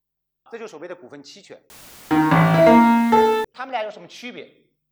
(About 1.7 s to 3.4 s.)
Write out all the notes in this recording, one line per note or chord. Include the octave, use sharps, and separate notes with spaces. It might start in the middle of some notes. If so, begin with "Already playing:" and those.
D#3
A1
E4
A#3
A4